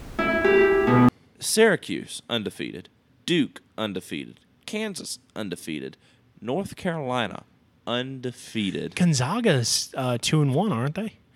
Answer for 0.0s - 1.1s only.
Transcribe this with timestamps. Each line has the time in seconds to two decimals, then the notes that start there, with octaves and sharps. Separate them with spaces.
0.19 E4
0.44 G4
0.87 B2